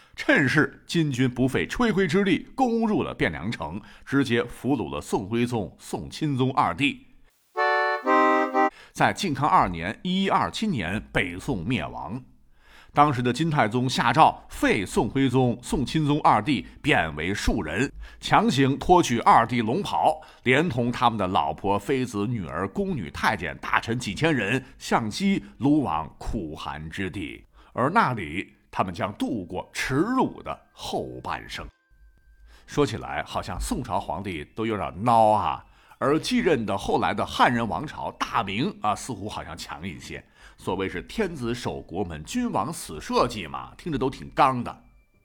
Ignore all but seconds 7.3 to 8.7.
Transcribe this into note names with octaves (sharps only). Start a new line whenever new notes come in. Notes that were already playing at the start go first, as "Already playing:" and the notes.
F#4 A4 D5
C4 D#4 G4 C5
C4 D#4 G4